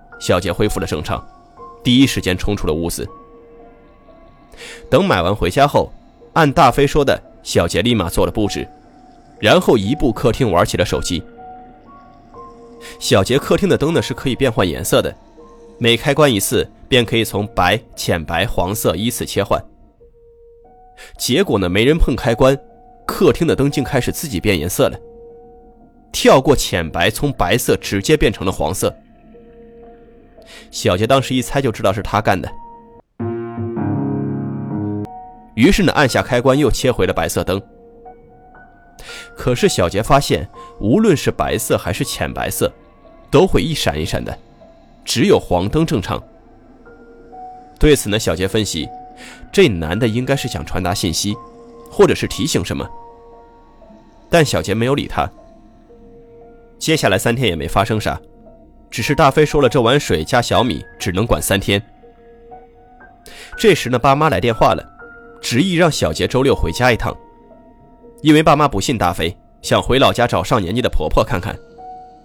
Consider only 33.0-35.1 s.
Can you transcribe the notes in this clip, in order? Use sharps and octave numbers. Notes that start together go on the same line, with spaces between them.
A#2
A#2
G#2 C#3
G#2 C#3
G#2